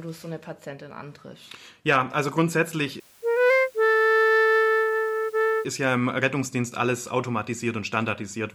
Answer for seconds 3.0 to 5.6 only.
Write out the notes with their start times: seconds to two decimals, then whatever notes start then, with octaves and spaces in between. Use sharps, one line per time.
3.24 A#4
3.37 B4
3.50 C5
3.76 A4
5.32 A4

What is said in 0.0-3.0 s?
du so eine Patientin antriffst? Ja, also grundsätzlich